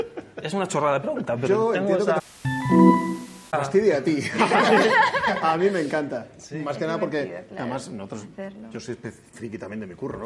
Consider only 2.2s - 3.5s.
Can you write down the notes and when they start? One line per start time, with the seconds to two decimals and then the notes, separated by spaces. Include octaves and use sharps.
2.45 C3 A5
2.62 B5
2.70 F#3 B3 E4
2.79 B5